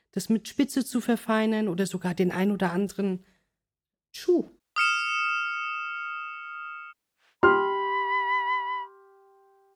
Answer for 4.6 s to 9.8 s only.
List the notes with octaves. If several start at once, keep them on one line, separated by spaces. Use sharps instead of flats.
D#6 F6 C#7 E7
G4 B5 C6 F6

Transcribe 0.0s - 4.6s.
das mit Spitze zu verfeinern oder sogar den ein oder anderen Schuh,